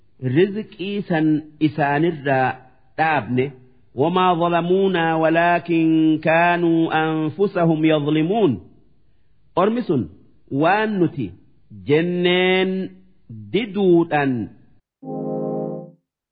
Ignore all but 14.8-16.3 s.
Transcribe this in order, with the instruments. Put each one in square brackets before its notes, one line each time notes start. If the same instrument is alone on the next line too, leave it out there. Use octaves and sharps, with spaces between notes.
[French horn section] D#3 F3 G#3 C4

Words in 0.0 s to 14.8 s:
rizqii san isaanirraa dhaabne wamaa zalamuuna walaakin kaanuu anfusahum yadlimuun ormi sun waan nuti jenneen diduudhaan